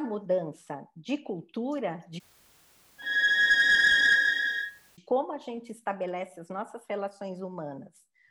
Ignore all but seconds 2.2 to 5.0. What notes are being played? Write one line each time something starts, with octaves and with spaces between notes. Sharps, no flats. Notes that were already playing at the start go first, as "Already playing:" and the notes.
G#6 A#6